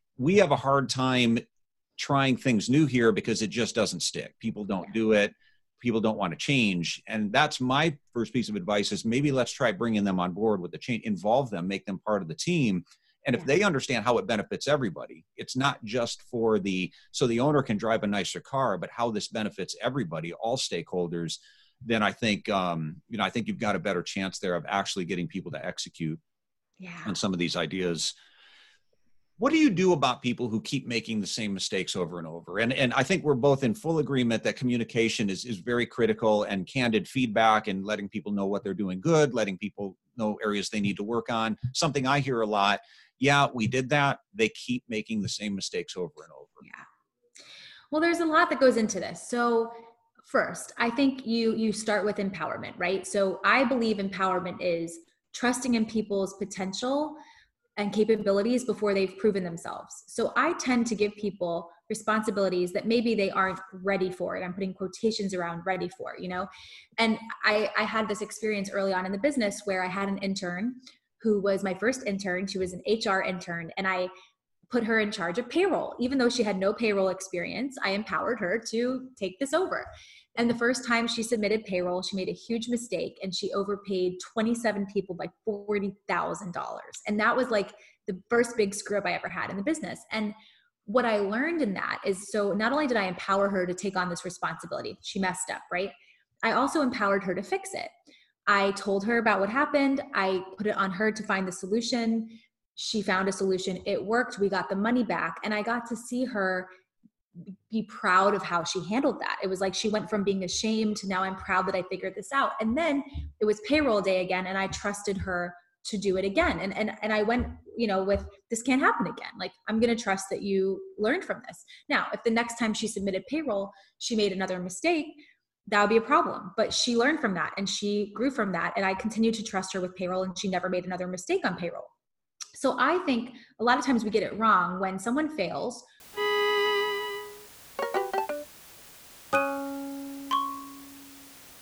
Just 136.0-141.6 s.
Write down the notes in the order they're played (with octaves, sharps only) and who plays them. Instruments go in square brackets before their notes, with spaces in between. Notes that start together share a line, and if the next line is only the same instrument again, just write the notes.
[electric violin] G#4 B5
[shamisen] A#4 C#5
F#4 G4 B4
G4 A5
D4
[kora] C#4 [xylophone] D#6 F#6 D#7
[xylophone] C6 C#6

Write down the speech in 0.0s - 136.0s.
we have a hard time trying things new here because it just doesn't stick. People don't do it people don't want to change. And that's my first piece of advice is maybe let's try bringing them on board with the change involve them make them part of the team. And if they understand how it benefits everybody it's not just for the so the owner can drive a nicer car but how this benefits everybody all stakeholders then i think um, you know i think you've got a better chance there of actually getting people to execute yeah. on some of these ideas what do you do about people who keep making the same mistakes over and over? And and i think we're both in full agreement that communication is is very critical and candid feedback and letting people know what they're doing good letting people know areas they need to work on. Something i hear a lot yeah we did that. They keep making the same mistakes over and over. Yeah. Well there's a lot that goes into this. So first i think you you start with empowerment right? So i believe empowerment is trusting in people's potential and capabilities before they've proven themselves. So I tend to give people responsibilities that maybe they aren't ready for it. I'm putting quotations around ready for, you know? And I, I had this experience early on in the business where I had an intern who was my first intern. She was an HR intern, and I put her in charge of payroll. Even though she had no payroll experience, I empowered her to take this over. And the first time she submitted payroll, she made a huge mistake and she overpaid 27 people by $40,000. And that was like the first big screw up I ever had in the business. And what I learned in that is so not only did I empower her to take on this responsibility, she messed up, right? I also empowered her to fix it. I told her about what happened. I put it on her to find the solution. She found a solution. It worked. We got the money back. And I got to see her be proud of how she handled that. It was like she went from being ashamed to now I'm proud that I figured this out. And then it was payroll day again and I trusted her to do it again. And and and I went, you know, with this can't happen again. Like I'm going to trust that you learned from this. Now, if the next time she submitted payroll, she made another mistake, that would be a problem. But she learned from that and she grew from that and I continued to trust her with payroll and she never made another mistake on payroll. So I think a lot of times we get it wrong when someone fails